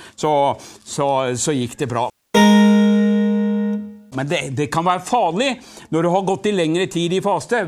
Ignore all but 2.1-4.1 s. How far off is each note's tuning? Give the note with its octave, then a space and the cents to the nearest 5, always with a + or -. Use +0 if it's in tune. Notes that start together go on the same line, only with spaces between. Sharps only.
G#3 +0 A#4 +0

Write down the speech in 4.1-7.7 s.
Men det, det, kan være farlig når du har gått i lengre tid i faste.